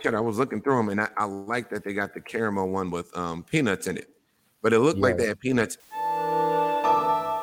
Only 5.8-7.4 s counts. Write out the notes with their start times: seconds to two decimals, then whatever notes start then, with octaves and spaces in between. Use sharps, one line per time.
5.93 E3 D4 A#4 A5
6.84 E5 A5 D6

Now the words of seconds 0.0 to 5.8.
cheddar. I was looking through them and I, I like that they got the caramel one with um, peanuts in it. but it looked like they had peanuts